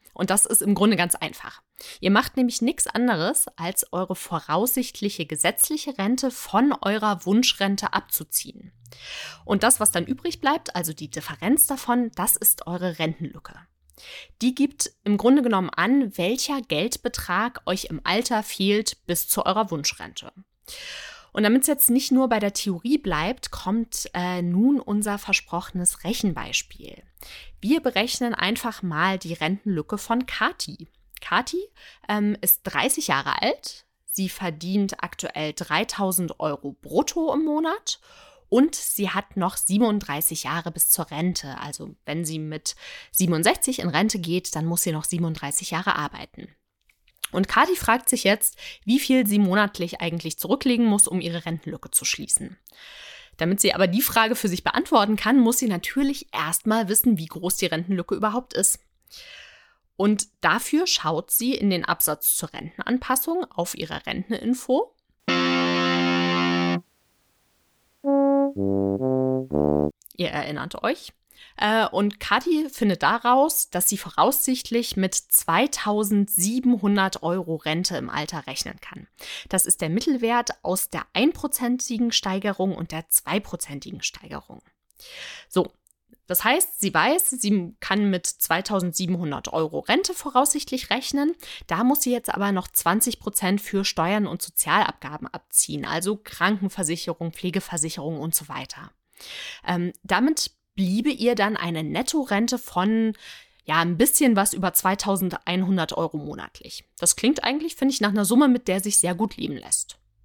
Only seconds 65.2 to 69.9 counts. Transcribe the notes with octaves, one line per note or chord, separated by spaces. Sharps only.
F3 C4
C#4
G2
C3
D2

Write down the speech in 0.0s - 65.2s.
Und das ist im Grunde ganz einfach. Ihr macht nämlich nichts anderes, als eure voraussichtliche gesetzliche Rente von eurer Wunschrente abzuziehen. Und das, was dann übrig bleibt, also die Differenz davon, das ist eure Rentenlücke. Die gibt im Grunde genommen an, welcher Geldbetrag euch im Alter fehlt bis zu eurer Wunschrente. Und damit es jetzt nicht nur bei der Theorie bleibt, kommt äh, nun unser versprochenes Rechenbeispiel. Wir berechnen einfach mal die Rentenlücke von Kati. Kati ähm, ist 30 Jahre alt. Sie verdient aktuell 3000 Euro brutto im Monat und sie hat noch 37 Jahre bis zur Rente. Also wenn sie mit 67 in Rente geht, dann muss sie noch 37 Jahre arbeiten. Und Kati fragt sich jetzt, wie viel sie monatlich eigentlich zurücklegen muss, um ihre Rentenlücke zu schließen. Damit sie aber die Frage für sich beantworten kann, muss sie natürlich erstmal wissen, wie groß die Rentenlücke überhaupt ist. Und dafür schaut sie in den Absatz zur Rentenanpassung auf ihre Renteninfo.